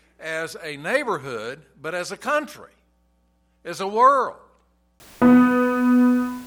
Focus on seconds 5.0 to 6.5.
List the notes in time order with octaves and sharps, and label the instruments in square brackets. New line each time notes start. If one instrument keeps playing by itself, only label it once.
[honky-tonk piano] B3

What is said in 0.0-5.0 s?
as a neighborhood, but as a country, as a world.